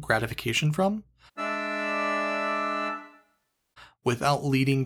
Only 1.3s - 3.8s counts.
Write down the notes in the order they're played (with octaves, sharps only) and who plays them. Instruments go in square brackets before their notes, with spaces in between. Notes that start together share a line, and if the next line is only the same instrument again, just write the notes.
[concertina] G#3 D4 D5 E5 E6